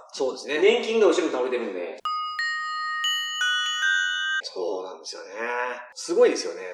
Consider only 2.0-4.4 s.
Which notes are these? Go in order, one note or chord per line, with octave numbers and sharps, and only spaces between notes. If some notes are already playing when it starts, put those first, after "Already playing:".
D#6
A#6
F#7
F#6
F#7
G6